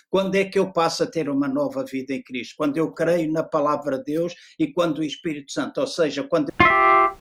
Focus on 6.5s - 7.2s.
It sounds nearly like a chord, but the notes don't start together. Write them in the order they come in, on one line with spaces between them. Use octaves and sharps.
F4 E5 G4